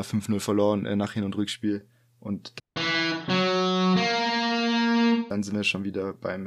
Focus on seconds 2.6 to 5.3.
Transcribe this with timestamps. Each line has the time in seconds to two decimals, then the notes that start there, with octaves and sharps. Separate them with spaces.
2.77 E3
3.30 F#3
3.97 A#3